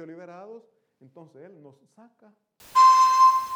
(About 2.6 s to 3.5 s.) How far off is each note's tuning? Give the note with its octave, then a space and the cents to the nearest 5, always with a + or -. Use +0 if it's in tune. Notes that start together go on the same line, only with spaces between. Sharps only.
C6 -10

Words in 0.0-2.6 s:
sido liberados, entonces Él nos saca